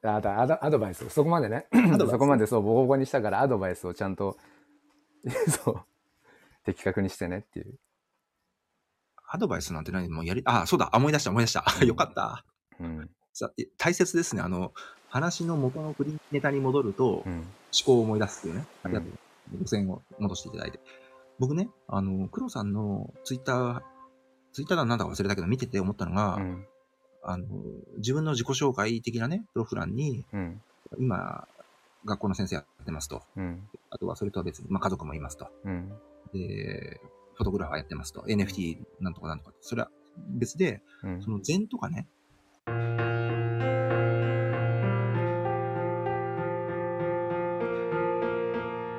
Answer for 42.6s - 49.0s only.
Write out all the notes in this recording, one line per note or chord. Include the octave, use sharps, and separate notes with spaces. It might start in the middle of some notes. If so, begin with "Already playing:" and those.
A#2
A#2
A#2
C4
A#2
C4
A#2
G3
F3
G4
F3
G4
F3
F3
F3
F3
A#3
F3
A#3
A#3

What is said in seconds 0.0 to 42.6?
あだアドアドバイス。そこまでね。そこまでそう、ボコボコにしたからアドバイスをちゃんと、そう、的確にしてねっていう。アドバイスなんて何？もうやり、あ、そうだ、思い出した、思い出した。よかった。うん。さえ大切ですね。あの、話の元のフリーネタに戻ると、思うん。考を思い出すっていうね。うんありがとう。路線を戻していただいて。僕ね、あの、黒さんのツイッター、ツイッターだなんだか忘れたけど見てて思ったのが、うん。あの、自分の自己紹介的なね、プロフ欄に、うん。今、学校の先生やってますと。うん。あとはそれとは別に、まあ家族もいますと。うん。で、フォトグラファーやってますと。NFT なんとかなんとか。それは別で、うんその禅とかね、